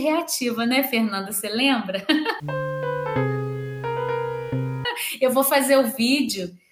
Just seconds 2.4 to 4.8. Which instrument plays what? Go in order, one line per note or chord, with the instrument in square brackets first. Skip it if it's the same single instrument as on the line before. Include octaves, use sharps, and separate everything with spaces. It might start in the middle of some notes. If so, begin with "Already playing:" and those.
Already playing: [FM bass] D3
[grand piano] C5
B4
A4
[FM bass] C3 [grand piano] G#4
[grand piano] A#4
B4
A#4
[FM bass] C3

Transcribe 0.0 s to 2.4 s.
reativa, né, Fernanda? Você lembra?